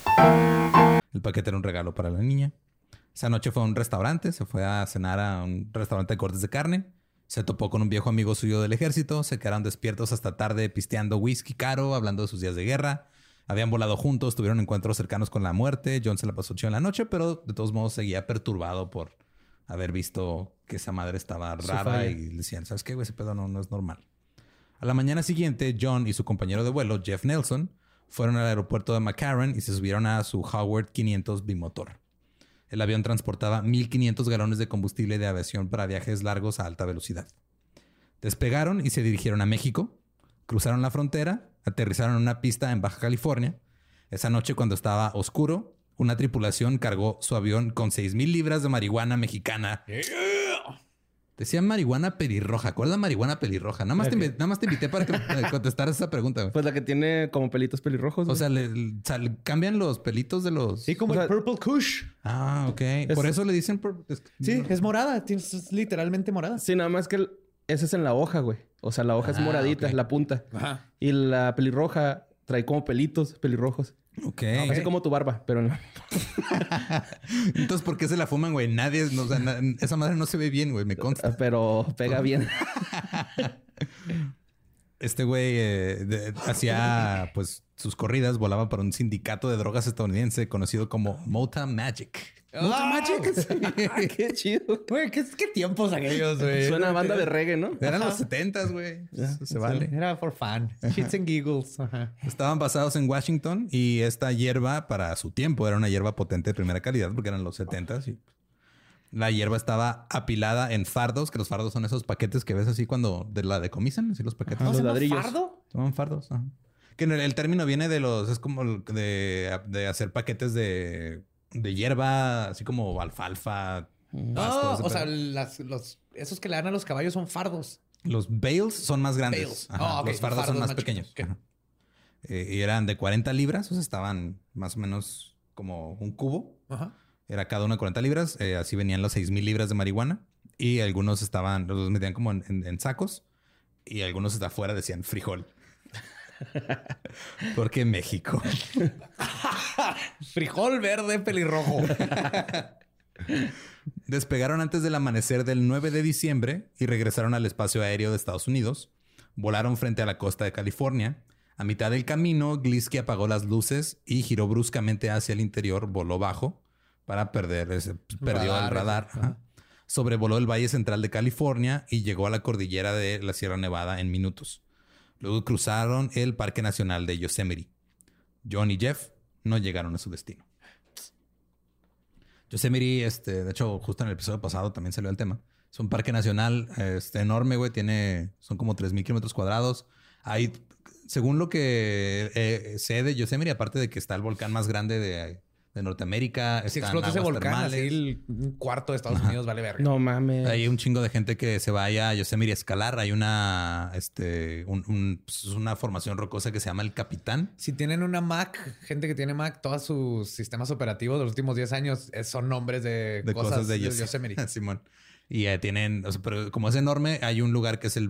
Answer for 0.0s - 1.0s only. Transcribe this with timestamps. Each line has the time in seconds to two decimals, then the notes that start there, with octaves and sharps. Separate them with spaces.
0.06 A5
0.18 E2 E3 A#3 E5 G5
0.74 E2 E3 A#3 A5 C6